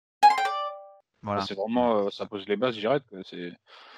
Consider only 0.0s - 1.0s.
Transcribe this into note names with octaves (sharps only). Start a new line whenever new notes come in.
G#5
C6
G5
D5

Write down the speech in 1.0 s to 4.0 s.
Voilà. C'est vraiment, ça pose les bases directes. C'est,